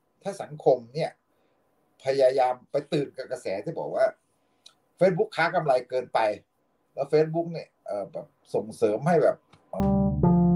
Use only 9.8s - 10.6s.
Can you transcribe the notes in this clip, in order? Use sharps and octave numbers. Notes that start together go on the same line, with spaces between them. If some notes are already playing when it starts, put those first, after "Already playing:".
Already playing: D2 C3 G3
F3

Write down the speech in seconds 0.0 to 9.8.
ถ้าสังคมเนี่ยพยายามไปตื่นกับกระแสที่บอกว่า Facebook ค้ากำไรเกินไป แล้ว Facebook เนี่ย แบบส่งเสริมให้แบบ